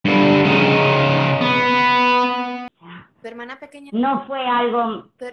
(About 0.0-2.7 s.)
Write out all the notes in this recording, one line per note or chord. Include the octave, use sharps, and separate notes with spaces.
G2 D3
C#3 D#4
B3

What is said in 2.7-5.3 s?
O sea, ¿Tu hermana pequeña? No fue algo...